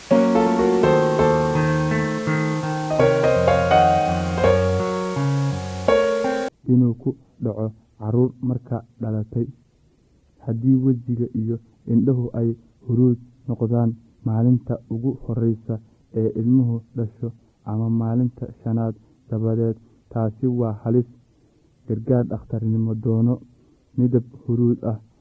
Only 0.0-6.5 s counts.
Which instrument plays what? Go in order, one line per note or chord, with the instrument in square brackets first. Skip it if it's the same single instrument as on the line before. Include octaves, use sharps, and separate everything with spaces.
[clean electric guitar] F#3 [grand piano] A#3 C#4
[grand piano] F4 A4
[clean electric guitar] A3
[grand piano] F#4 A#4
[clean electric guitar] D#3 [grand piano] A4 C5
[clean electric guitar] D#2 [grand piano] A4 C5
[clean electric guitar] D#3
A3
D#3
D#3
[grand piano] D#5
[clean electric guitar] C3 [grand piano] A#4 C#5
[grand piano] C5 D#5
[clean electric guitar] F2
[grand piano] C#5 F5
[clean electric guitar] D#3 [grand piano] D#5 F#5
[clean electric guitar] F2
[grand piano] C5
[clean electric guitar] F#2 [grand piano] A#4 C#5
[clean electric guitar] F#3
C#3
F#2
[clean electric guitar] A3 [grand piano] A#4 C#5
[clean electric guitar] C4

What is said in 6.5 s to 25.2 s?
inuu ku dhaco carruur marka dhalatay. Haddii wejiga iyo indhuhu ay huruud noqdaan maalinta ugu horeysa ee ilmuhu dhasho ama maalinta shanaad dabadeed. Taasi waa halis gargaar dhakhtarnimo doono midab huruud ah